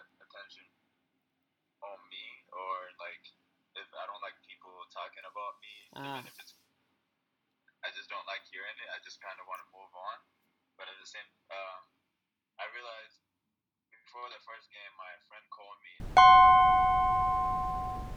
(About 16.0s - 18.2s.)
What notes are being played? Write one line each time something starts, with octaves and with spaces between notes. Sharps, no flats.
F#5 C6